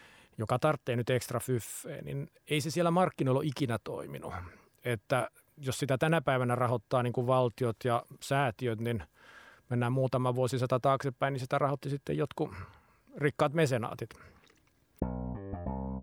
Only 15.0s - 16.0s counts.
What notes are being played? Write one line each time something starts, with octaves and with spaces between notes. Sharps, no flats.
B1
G2
F2
C2